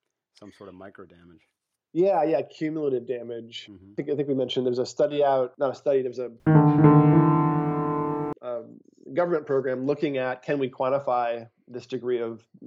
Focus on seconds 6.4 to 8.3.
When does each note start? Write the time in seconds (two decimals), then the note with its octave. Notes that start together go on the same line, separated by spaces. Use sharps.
6.47 D#3
6.55 D3
6.78 D#3
6.84 D3
7.13 E3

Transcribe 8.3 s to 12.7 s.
um, government program looking at can we quantify this degree of